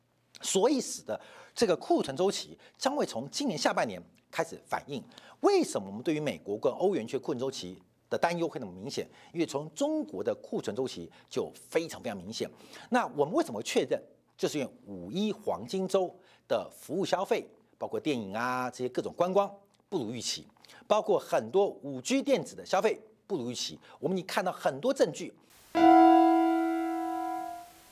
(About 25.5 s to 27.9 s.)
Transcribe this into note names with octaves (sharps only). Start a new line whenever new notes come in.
E4 F5 F#5